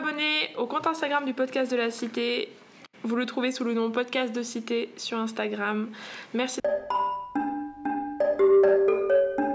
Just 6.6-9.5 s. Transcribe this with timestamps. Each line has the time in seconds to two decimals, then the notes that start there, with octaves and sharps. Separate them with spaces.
6.65 D5
6.90 B5
7.35 D4
7.85 D4
8.20 D5
8.39 G4
8.64 D5
8.88 A4
9.10 C#5
9.38 D4